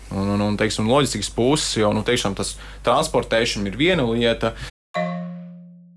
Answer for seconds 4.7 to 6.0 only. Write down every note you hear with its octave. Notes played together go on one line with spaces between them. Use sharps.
F3 D#5 F5 C#6